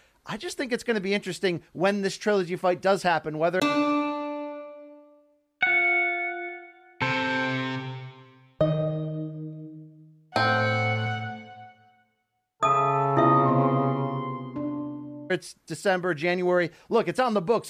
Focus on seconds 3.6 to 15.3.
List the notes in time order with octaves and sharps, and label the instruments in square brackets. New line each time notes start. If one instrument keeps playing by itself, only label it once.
[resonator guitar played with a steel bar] D4
[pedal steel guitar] F4 F#5
[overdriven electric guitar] C3 [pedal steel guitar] A4 C5
[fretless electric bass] D#3 [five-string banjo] D#5
[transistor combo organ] A2 [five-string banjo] C4 [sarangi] F#5
[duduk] C#3 [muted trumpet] A4 [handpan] E5 [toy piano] A5 D#6
[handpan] C3 B3 F4 [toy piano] E4 E5 [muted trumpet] D#5
[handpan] C3 B3 C4 [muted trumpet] C6
[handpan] D4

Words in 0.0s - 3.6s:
I just think it's going to be interesting when this trilogy fight does happen, whether